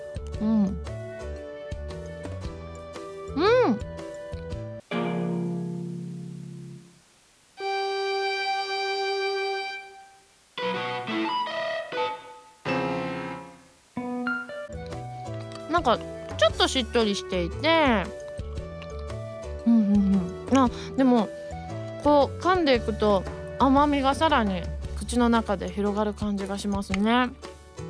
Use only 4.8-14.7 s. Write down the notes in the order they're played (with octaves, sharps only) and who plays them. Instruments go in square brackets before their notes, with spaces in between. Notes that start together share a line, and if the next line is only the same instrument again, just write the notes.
[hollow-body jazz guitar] C#2 F3 A#3 G#4 D5
[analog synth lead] G4 [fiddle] G5
[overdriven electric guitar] F#3 B4
B2 F#4
A3 E4
A5 B5
D#5 E5
B4 A5
[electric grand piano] E2 C#3 F3 C4 E7
[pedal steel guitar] B3
F6
D5